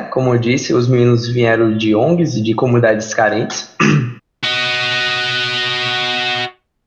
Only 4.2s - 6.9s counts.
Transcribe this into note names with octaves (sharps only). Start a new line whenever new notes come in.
F#4 D#5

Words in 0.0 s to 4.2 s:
Como eu disse, os meninos vieram de ONGs e de comunidades carentes.